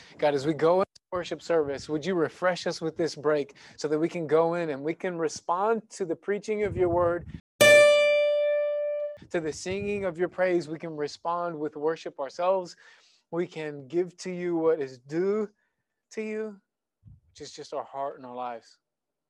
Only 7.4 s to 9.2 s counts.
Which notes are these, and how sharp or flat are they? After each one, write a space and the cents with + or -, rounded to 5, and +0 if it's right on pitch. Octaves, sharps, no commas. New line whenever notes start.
D5 +5